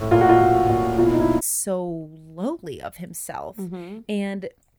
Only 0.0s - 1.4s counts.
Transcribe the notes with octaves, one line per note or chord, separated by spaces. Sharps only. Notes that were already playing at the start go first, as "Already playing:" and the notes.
Already playing: A2
A#2 F4
F#4
F4
A#2
A#2
B2 F4
E4
D#4
E4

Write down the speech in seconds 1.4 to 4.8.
so lowly of himself. Mm-hmm. And